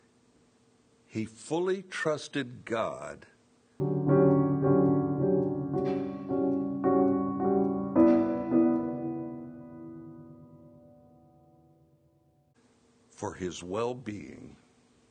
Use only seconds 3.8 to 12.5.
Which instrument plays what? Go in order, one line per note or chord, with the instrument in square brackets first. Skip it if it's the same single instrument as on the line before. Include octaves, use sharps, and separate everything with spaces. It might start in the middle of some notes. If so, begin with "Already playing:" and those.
Already playing: [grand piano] D3 F#3 C#4 G4
D3 F#3 C#4 G4
D3 F#3 C#4 G4
D3 F#3 C#4 G4
G3 C#4 F#4
G3 C#4 F#4
G3 C#4 F#4
G3 C#4 F#4
B3 E4 B4 D5
B3 E4 B4 D5